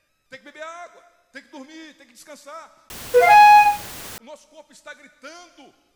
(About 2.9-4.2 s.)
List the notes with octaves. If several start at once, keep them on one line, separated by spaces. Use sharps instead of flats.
B4
F5
G#5